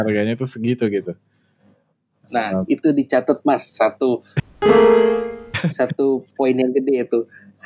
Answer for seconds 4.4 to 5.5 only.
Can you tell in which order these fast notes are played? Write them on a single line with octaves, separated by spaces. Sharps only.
G#4 A3 A#3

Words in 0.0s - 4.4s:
harganya tuh segitu gitu. Nah, nah. itu dicatat mas satu